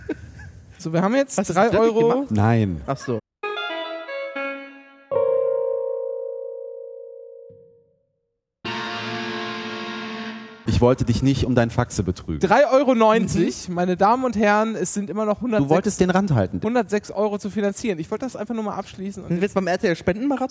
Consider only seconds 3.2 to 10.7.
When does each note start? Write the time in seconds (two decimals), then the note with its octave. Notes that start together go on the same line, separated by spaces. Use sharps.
3.43 G#4
3.57 F5
3.70 E4
3.84 E5
4.08 C#5
4.36 C#4
5.12 A#4 C5 C#5
8.65 A3 A#3 F4 A#5